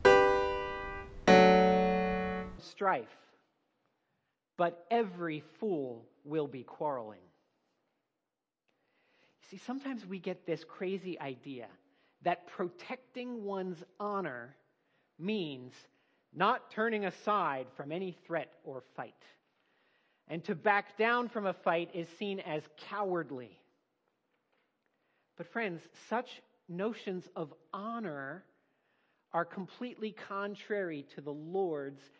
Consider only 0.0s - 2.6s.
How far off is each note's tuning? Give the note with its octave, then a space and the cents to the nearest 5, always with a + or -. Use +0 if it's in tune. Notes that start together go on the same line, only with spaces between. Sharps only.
D4 +40 G4 +5 B4 +0
F#3 +0 A3 +0 D4 +0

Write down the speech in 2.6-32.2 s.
strife, but every fool will be quarreling. You see, sometimes we get this crazy idea that protecting one's honor means not turning aside from any threat or fight. And to back down from a fight is seen as cowardly. But friends, such notions of honor are completely contrary to the Lord's